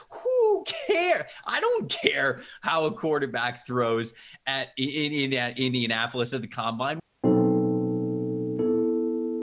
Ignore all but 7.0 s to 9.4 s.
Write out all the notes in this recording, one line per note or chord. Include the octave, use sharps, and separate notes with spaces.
B2 F#3 C4 D#4 A4
B3 E4 A4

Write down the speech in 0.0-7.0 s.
Who care? I don't care how a quarterback throws at in, in, at Indianapolis at the combine.